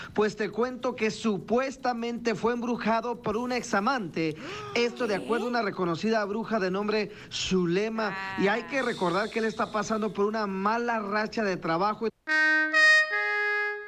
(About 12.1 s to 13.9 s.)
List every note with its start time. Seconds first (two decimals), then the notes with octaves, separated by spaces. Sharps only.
12.29 D#4
12.73 D#5
13.12 G#4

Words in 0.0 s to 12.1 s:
Pues te cuento que supuestamente fue embrujado por un examante. Esto de acuerdo a una reconocida bruja de nombre Zulema. Y hay que recordar que él está pasando por una mala racha de trabajo y